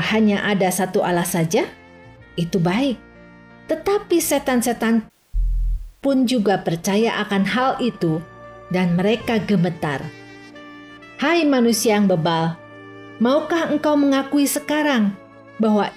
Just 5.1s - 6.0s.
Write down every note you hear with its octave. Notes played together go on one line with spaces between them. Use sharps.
E1